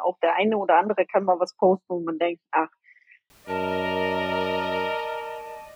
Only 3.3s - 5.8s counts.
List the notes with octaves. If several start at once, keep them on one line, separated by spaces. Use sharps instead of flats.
F#2 A#4 D5 D#5 A5